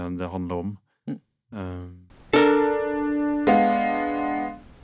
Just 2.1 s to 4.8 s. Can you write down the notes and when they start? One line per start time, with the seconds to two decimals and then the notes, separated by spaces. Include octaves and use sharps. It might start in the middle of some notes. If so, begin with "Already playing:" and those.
2.33 D4 A4 A#4
3.47 G#3 B3 F5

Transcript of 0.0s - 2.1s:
det handler om. Mm. Um,